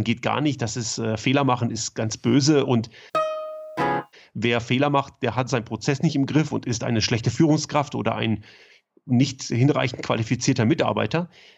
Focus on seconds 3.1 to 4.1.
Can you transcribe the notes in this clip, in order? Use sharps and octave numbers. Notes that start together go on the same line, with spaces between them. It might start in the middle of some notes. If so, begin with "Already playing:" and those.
D#5
A2 C#3 F3 B3 C#4 G#4